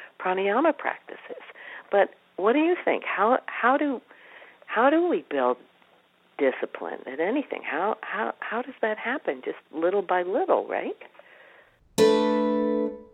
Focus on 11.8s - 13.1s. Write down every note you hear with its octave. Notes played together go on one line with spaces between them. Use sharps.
A3 D4 A4 B4